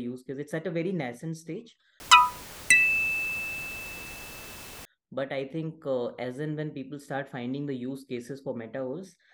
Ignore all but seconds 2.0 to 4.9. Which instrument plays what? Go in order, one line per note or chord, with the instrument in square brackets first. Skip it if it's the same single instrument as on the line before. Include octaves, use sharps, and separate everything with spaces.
[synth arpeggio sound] B5 D#6 E6
[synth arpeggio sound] B6 [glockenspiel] E7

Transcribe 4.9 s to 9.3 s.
but i think uh, as and when people start finding the use cases for metaverse